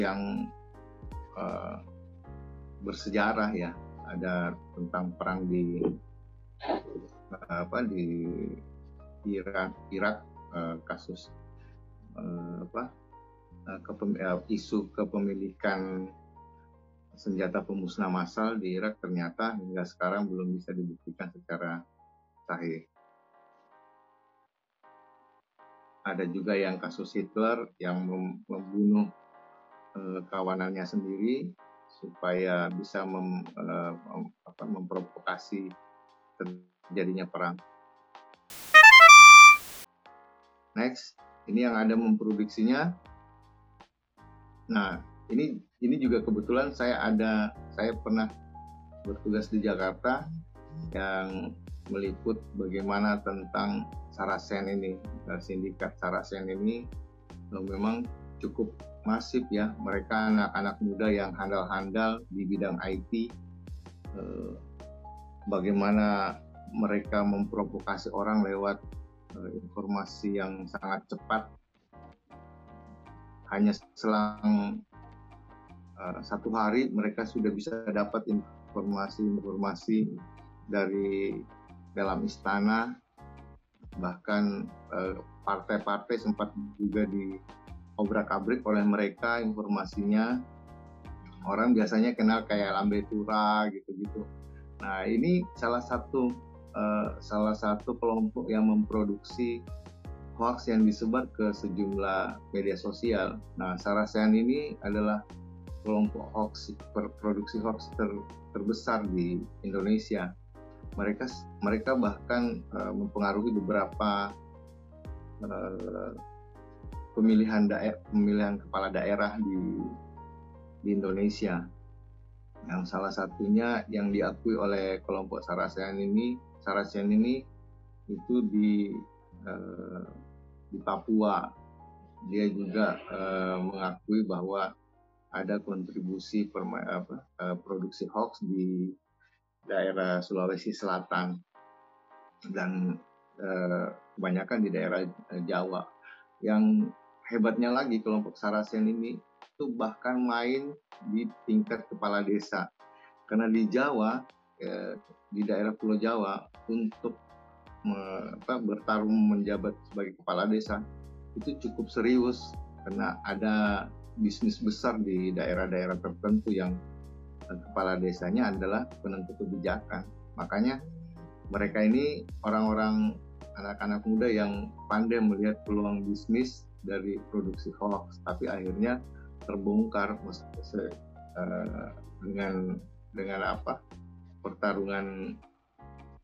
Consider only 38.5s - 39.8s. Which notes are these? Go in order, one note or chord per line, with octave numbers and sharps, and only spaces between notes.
D#5
A5
C6
E5
D6